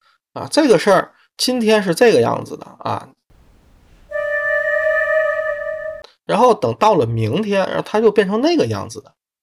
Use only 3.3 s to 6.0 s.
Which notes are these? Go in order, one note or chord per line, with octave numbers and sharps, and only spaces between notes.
D5 D#5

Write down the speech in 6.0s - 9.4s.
然后等到了明天，然后它就变成那个样子的。